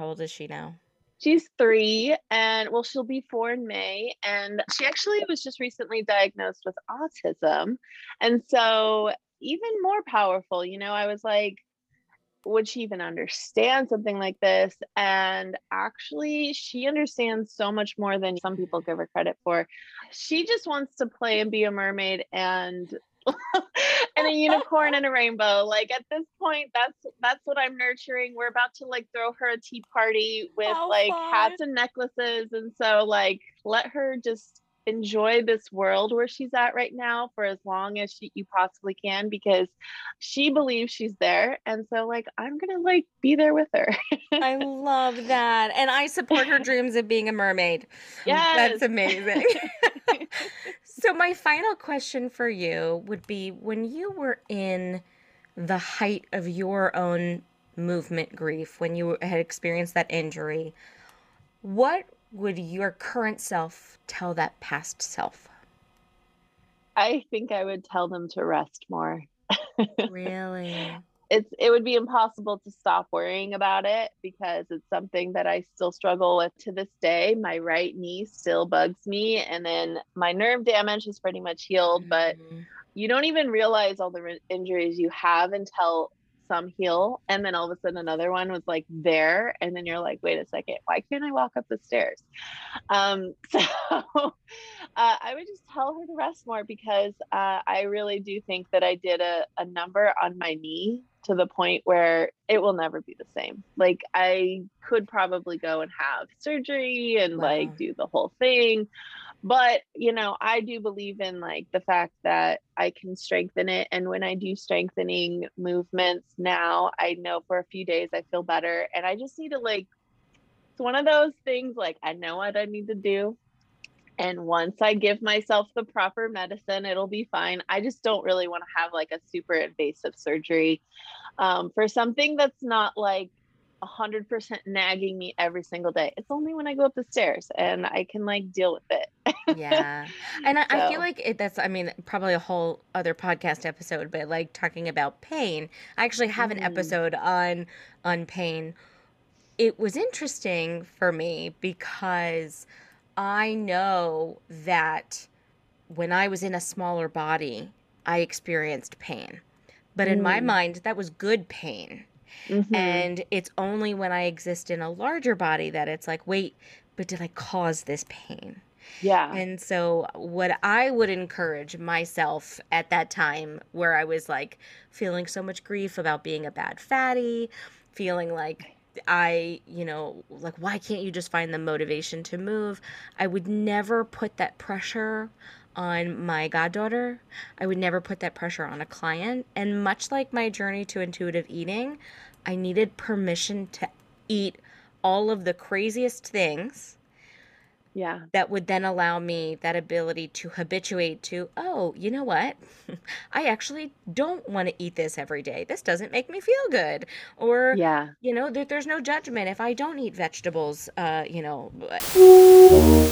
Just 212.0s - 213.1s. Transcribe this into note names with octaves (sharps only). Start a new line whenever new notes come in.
F#4
D#2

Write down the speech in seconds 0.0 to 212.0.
old is she now? She's three, and well, she'll be four in May. And she actually was just recently diagnosed with autism. And so, even more powerful, you know, I was like, would she even understand something like this? And actually, she understands so much more than some people give her credit for. She just wants to play and be a mermaid and and a unicorn and a rainbow. Like at this point, that's that's what I'm nurturing. We're about to like throw her a tea party with How like fun. hats and necklaces. And so like let her just enjoy this world where she's at right now for as long as she, you possibly can because she believes she's there. And so like i'm gonna like be there with her. I love that. And i support her dreams of being a mermaid. Yeah that's amazing. So my final question for you would be when you were in the height of your own movement grief when you had experienced that injury what would your current self tell that past self? I think I would tell them to rest more. really? It's it would be impossible to stop worrying about it because it's something that I still struggle with to this day. My right knee still bugs me and then my nerve damage is pretty much healed, mm-hmm. but you don't even realize all the re- injuries you have until some heel and then all of a sudden another one was like there and then you're like wait a second why can't i walk up the stairs? Um, so uh, i would just tell her to rest more because uh, i really do think that i did a, a number on my knee to the point where it will never be the same. Like I could probably go and have surgery and wow. like do the whole thing. But, you know, I do believe in like the fact that I can strengthen it and when I do strengthening movements now, I know for a few days I feel better and I just need to like it's one of those things like I know what I need to do and once I give myself the proper medicine, it'll be fine. I just don't really want to have like a super invasive surgery um, for something that's not like 100% nagging me every single day. It's only when I go up the stairs and I can like deal with it. yeah. And I, so. I feel like it, that's, I mean, probably a whole other podcast episode, but like talking about pain, I actually have an mm. episode on, on pain. It was interesting for me because I know that when I was in a smaller body, I experienced pain. But in my mm. mind, that was good pain. Mhm. And it's only when I exist in a larger body that it's like, wait, but did I cause this pain? yeah. And so, what I would encourage myself at that time, where I was like feeling so much grief about being a bad fatty, feeling like I, you know, like, why can't you just find the motivation to move? I would never put that pressure on my goddaughter. I would never put that pressure on a client. And much like my journey to intuitive eating, I needed permission to eat all of the craziest things yeah. that would then allow me that ability to habituate to, oh, you know what? I actually don't want to eat this every day. This doesn't make me feel good. Or, Yeah. you know, there, there's no judgment if I don't eat vegetables, uh, you know,